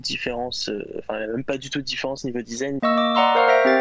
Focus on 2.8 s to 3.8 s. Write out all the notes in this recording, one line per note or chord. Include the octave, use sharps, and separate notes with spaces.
A#3 D#5 C#6 E6
D#5 D6
D5 F#5 A#5 C6 E6
A#4 C5 F5 C#6 F6
C5 E5 A#6 D7
C4 G4 A6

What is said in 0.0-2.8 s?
différence, enfin, il n'y a même pas du tout de différence niveau design,